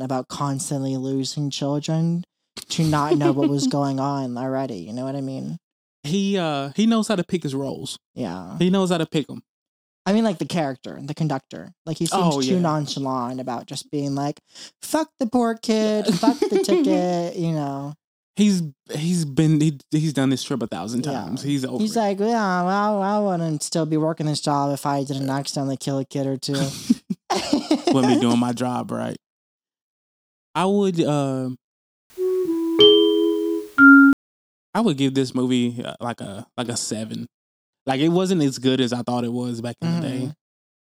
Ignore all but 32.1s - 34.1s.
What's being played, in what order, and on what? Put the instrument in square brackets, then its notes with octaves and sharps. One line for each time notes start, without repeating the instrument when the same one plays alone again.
[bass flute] F#4
E4
[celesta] G#4 G7
[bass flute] C#4 [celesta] F6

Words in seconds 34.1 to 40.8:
I would give this movie uh, like a like a seven. Like it wasn't as good as I thought it was back in the day, Mhm.